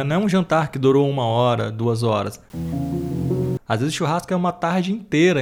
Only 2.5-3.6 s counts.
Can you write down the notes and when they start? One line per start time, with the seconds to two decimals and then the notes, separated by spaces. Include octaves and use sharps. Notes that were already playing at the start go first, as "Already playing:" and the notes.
2.53 E2
2.72 C#3
2.92 F3
3.11 F1
3.30 F#3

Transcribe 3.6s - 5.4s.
Às vezes churrasco é uma tarde inteira.